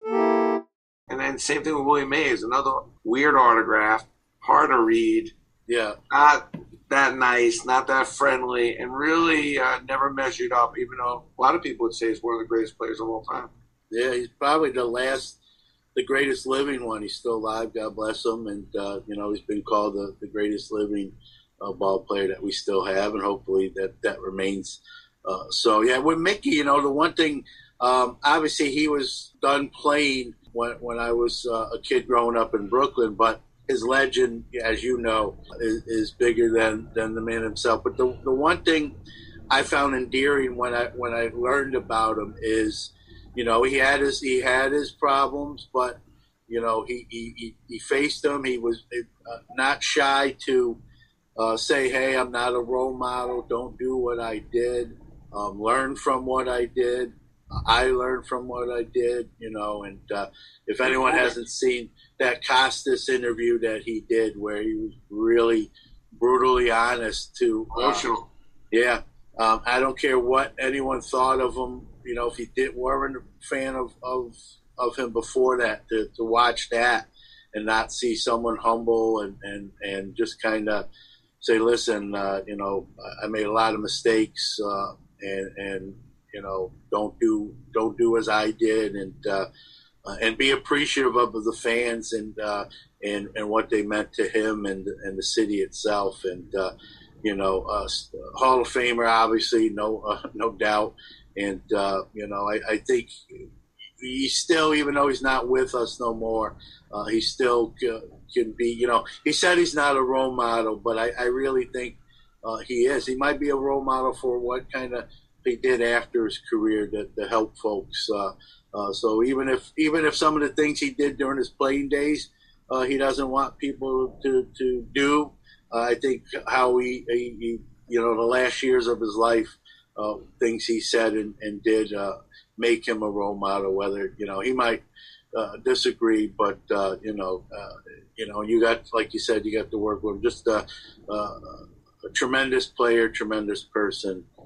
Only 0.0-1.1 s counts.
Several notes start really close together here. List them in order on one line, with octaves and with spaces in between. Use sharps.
A4 A#3 G4 E4